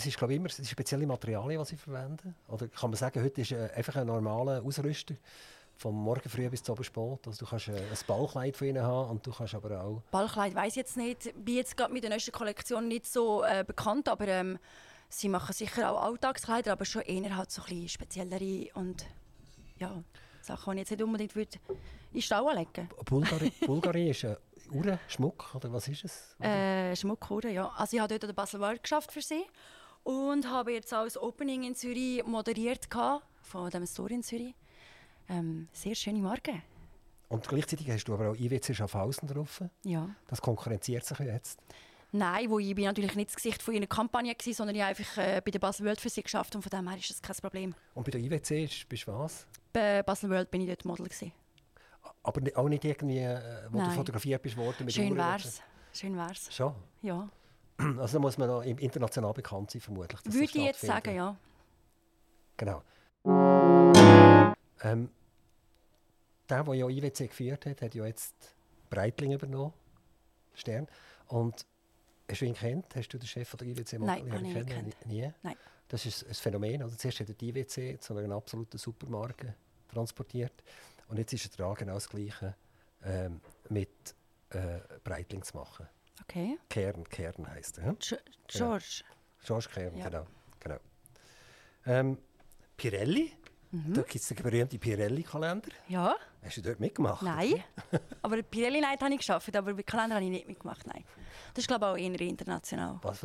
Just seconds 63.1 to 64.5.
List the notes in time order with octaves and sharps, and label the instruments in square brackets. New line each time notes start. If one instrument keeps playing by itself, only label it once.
[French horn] C#3 [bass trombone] F#3
[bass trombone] F3
[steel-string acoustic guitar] G#2 C#4 D4 [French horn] E3 [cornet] G#3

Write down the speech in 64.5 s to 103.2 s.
Ähm, der, der ja IWC geführt hat, hat ja jetzt Breitling übernommen. Stern. Und hast du ihn kennt? Hast du den Chef von der IWC Nein, habe ich gekannt. Nie? Nein. Das ist ein Phänomen. Also zuerst hat er die IWC zu einer absoluten Supermarke transportiert. Und jetzt ist er dran, genau das Gleiche ähm, mit äh, Breitling zu machen. Okay. Kern, Kern heisst er. hm? Ge- George. George Kern, Ja. genau. genau. Ähm, Pirelli, Mhm. da gibt es den berühmten Pirelli-Kalender. Ja. Hast du dort mitgemacht? Nein. aber die Pirelli Night habe ich geschafft, aber bei Kalender habe ich nicht mitgemacht. Nein. Das ist glaube ich auch eher international. Was,